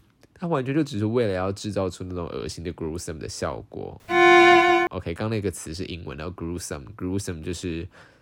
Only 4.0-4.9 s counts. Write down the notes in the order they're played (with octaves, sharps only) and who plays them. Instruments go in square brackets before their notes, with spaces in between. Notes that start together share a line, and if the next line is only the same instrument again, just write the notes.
[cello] F4 F#5